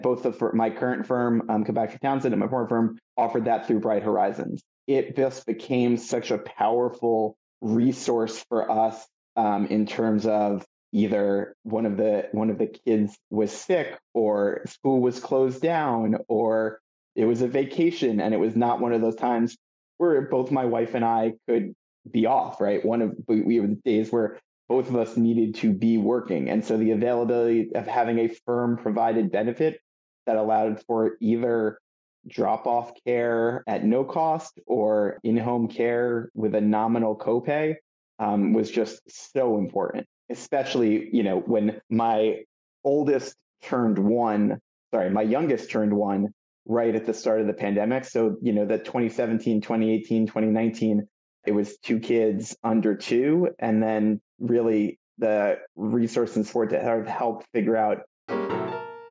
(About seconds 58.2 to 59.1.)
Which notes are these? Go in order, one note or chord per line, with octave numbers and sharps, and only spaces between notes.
G3 G#3 A#3 C#4 G4
A2 C3 F#3 A4 A#4 A#5
A#4 A5